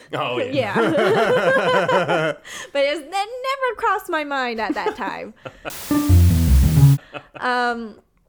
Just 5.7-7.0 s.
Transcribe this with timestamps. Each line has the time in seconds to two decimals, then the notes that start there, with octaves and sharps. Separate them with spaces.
5.91 D4
6.09 F2
6.30 E2
6.47 C2
6.63 D#2
6.76 C#3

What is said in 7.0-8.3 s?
Um,